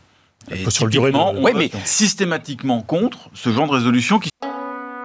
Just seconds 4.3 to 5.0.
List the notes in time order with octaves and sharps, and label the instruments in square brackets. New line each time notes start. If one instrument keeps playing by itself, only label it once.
[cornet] B3 [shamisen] C#4